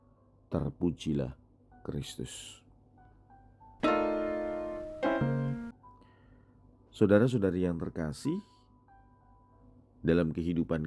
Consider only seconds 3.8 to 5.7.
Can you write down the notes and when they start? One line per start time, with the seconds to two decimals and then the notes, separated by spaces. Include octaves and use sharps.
3.84 A3 D#4 F4 A#4 D5 E6
5.03 C4 C#4 E4 C5
5.21 C#3 A#3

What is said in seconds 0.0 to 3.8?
Terpujilah Kristus.